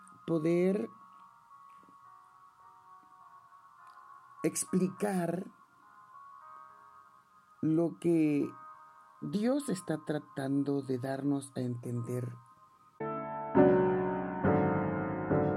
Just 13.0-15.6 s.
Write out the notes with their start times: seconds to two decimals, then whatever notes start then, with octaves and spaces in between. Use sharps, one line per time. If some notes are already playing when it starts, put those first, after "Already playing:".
Already playing: D3 A3 E4 A4
13.54 C#2 B2 F#3 B3 D4
14.43 G#1 F#2 D3
15.30 G#1 F#2 D3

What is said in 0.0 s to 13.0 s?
poder explicar lo que Dios está tratando de darnos a entender